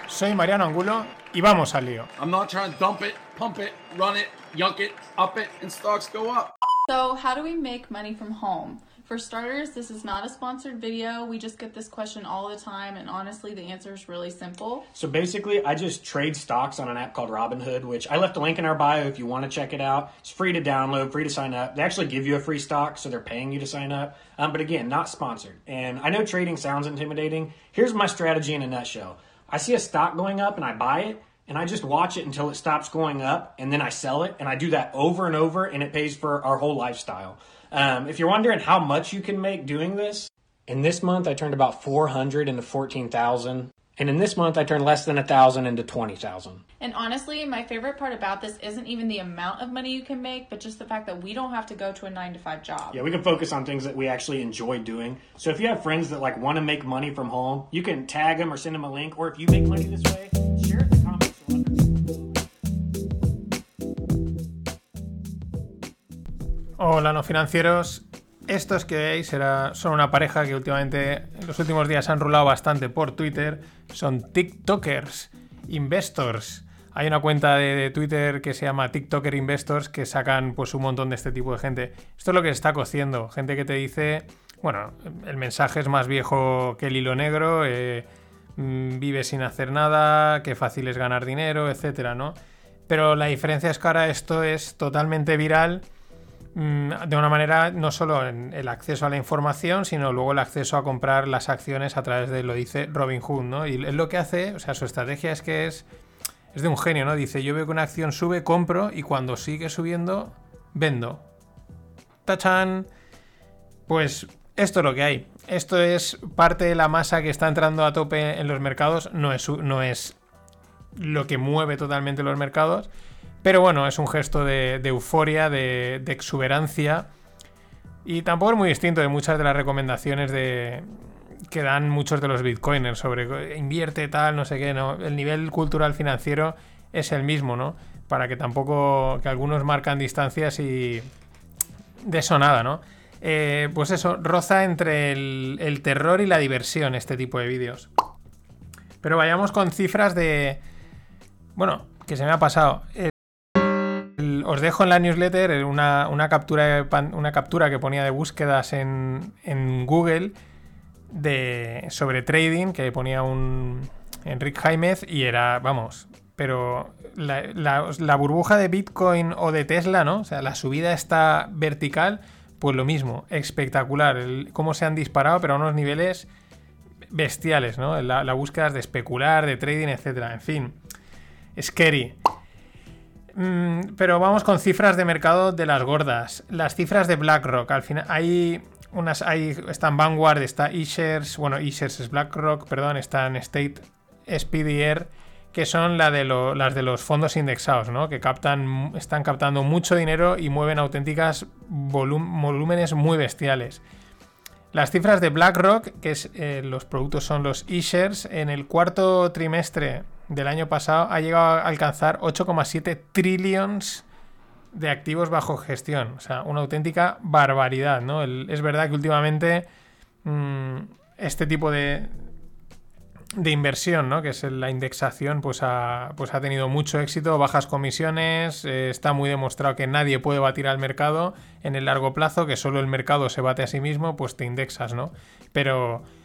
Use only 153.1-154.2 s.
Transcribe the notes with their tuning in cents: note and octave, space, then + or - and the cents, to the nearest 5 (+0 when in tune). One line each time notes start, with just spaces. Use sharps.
G3 +0 D#4 -35 C#5 -20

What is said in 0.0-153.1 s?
Soy Mariano Angulo y vamos al lío. I'm not trying to dump it, pump it, run it, yunk it, up it, and stocks go up. So, how do we make money from home? For starters, this is not a sponsored video. We just get this question all the time, and honestly, the answer is really simple. So basically, I just trade stocks on an app called Robinhood, which I left a link in our bio if you want to check it out. It's free to download, free to sign up. They actually give you a free stock, so they're paying you to sign up. Um, but again, not sponsored. And I know trading sounds intimidating. Here's my strategy in a nutshell I see a stock going up and I buy it. And I just watch it until it stops going up, and then I sell it, and I do that over and over, and it pays for our whole lifestyle. Um, if you're wondering how much you can make doing this, in this month I turned about 400 into 14,000. And in this month I turned less than a thousand into 20,000. And honestly, my favorite part about this isn't even the amount of money you can make, but just the fact that we don't have to go to a nine to five job. Yeah, we can focus on things that we actually enjoy doing. So if you have friends that like want to make money from home, you can tag them or send them a link. Or if you make money this way, Hola, no financieros. Estos que veis son una pareja que últimamente, en los últimos días han rulado bastante por Twitter. Son TikTokers, Investors. Hay una cuenta de, Twitter que se llama TikToker Investors que sacan pues un montón de este tipo de gente. Esto es lo que está cociendo. Gente que te dice, bueno, el mensaje es más viejo que el hilo negro. eh, mm, vive sin hacer nada, qué fácil es ganar dinero, etcétera, ¿no? Pero la diferencia es que ahora esto es totalmente viral de una manera no solo en el acceso a la información, sino luego el acceso a comprar las acciones a través de lo dice Robin Hood, ¿no? Y él lo que hace, o sea, su estrategia es que es es de un genio, ¿no? Dice, yo veo que una acción sube, compro y cuando sigue subiendo, vendo. ¡Tachán! Pues esto es lo que hay. Esto es parte de la masa que está entrando a tope en los mercados. No es, no es lo que mueve totalmente los mercados. Pero bueno, es un gesto de, euforia, de, exuberancia. Y tampoco es muy distinto de muchas de las recomendaciones que dan muchos de los bitcoiners sobre invierte tal, no sé qué, ¿no? El nivel cultural financiero es el mismo, ¿no? Para que tampoco, que algunos marcan distancias y de eso nada, ¿no? Eh, pues eso, roza entre el terror y la diversión este tipo de vídeos. Pero vayamos con cifras de... Bueno, que se me ha pasado.